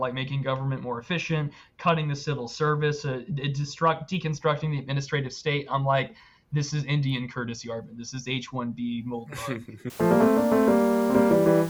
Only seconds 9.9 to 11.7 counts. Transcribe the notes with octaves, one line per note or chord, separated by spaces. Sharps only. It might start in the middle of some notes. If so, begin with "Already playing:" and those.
F3 A3
G3 A#3
A3 C4
A#3 D4
A3 C4
G3 A#3
C4
G3 A#3
E3 G3
E3 G3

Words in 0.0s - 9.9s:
like making government more efficient, cutting the civil service, uh, destruct, deconstructing the administrative state, I'm like, this is Indian Curtis Yarvin. This is H1B mold.